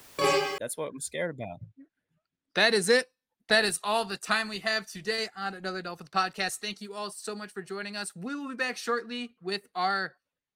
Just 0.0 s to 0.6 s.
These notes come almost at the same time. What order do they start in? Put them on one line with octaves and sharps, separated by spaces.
C#5 G#4 G4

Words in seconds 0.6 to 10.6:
That's what I'm scared about. That is it. That is all the time we have today on another Dolphins podcast. Thank you all so much for joining us. We will be back shortly with our